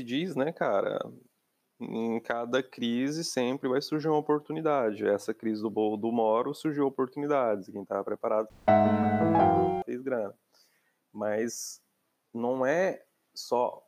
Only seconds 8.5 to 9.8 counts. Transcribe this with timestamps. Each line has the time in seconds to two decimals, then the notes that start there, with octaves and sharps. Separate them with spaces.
8.68 G#2 E5 F#5
8.85 A3
9.03 G#2
9.21 E3
9.35 G#5
9.38 F#2 F5 G5
9.56 F#3